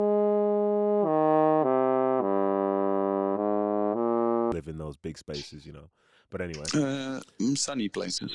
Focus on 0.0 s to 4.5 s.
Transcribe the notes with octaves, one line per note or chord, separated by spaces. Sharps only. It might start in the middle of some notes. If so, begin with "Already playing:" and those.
Already playing: G#3
D#3
C3
G2
G#2
A#2